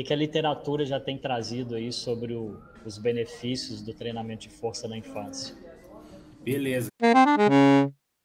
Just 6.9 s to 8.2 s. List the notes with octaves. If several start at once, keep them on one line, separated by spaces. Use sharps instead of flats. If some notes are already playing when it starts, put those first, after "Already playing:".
A#3
C4
D4
G#3
C#3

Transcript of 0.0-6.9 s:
que a literatura já tem trazido aí sobre o, os benefícios do treinamento de força na infância? Beleza,